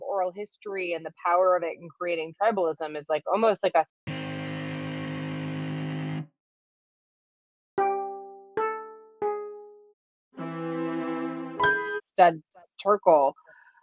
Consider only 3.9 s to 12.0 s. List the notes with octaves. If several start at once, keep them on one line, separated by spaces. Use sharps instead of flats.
D#3 C4
G4
A4
G#4
E3 C4
G#4 B5 G6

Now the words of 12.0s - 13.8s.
Studs Terkel